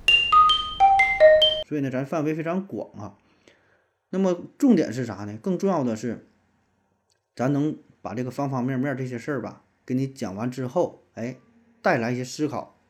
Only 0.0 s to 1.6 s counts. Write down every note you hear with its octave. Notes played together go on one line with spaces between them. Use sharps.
F7
D#6
G7
G5
C7
D#5
G7